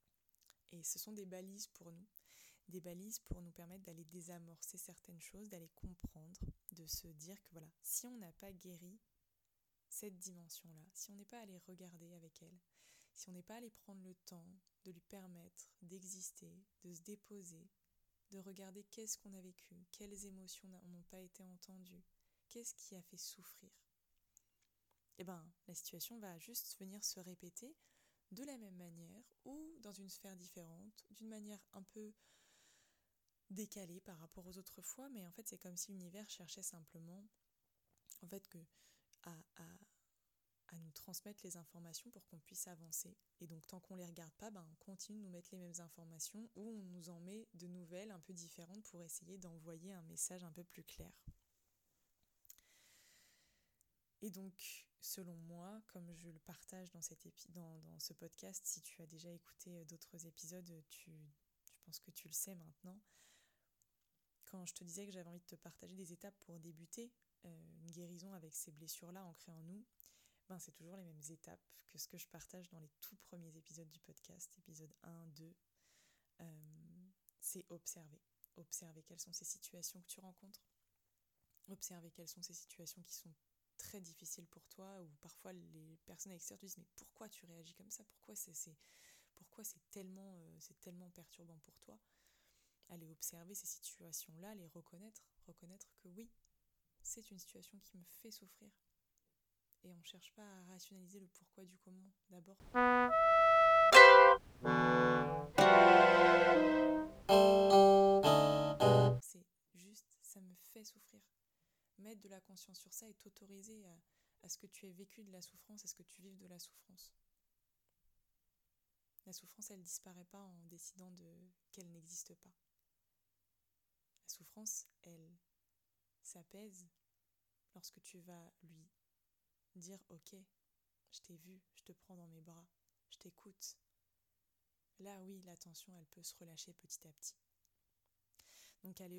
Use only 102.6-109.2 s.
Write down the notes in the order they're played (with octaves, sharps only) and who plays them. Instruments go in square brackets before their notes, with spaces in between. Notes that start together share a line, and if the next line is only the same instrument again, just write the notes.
[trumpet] B3
E5
[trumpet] G4 [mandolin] B4 C5 F5
[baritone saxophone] B2 [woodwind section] D3 E3
[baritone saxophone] F3 [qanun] G3 F#4 [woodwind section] F4 F#5 [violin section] B4 C5 E5
[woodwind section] D#4
[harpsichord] G3 A3 C5
G3 G4
D3 A3 C#4 D#4
G2 B2 G#3